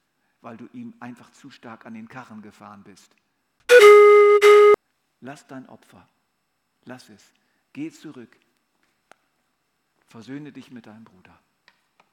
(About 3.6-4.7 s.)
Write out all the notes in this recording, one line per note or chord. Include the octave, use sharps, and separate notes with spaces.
B4
G#4
G#4